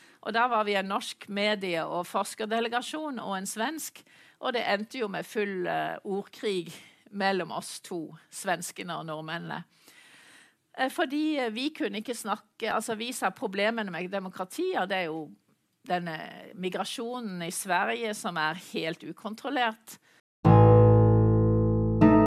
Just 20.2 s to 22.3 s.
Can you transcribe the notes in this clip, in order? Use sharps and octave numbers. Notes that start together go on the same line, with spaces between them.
A1 G#5
A3 D#4 E5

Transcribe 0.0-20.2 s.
Og Da var vi en norsk medie- og forskerdelegasjon og en svensk. Og det endte jo med full uh, ordkrig mellom oss to, svenskene og nordmennene. Eh, fordi eh, vi kunne ikke snakke altså Vi sa problemene med demokratier. Det er jo denne migrasjonen i Sverige som er helt ukontrollert.